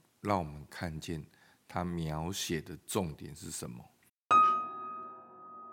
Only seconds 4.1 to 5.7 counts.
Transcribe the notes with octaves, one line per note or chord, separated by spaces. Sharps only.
D#6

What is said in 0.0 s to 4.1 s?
让我们看见他描写的重点是什么，